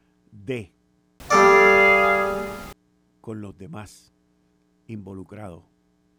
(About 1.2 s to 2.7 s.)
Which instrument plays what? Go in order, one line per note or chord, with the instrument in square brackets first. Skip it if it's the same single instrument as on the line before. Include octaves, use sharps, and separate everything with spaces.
[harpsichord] G3 A4 D5 [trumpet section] G#4 F5